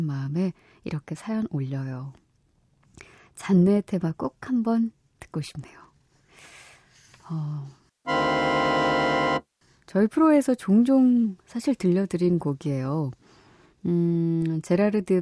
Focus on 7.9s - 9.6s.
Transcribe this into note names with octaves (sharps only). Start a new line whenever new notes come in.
D2 D#3 C4 F5 B5 C6